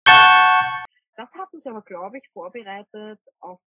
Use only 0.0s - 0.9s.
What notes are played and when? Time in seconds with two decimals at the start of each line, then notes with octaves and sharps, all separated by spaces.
0.06 F#5 A5 C#6 G6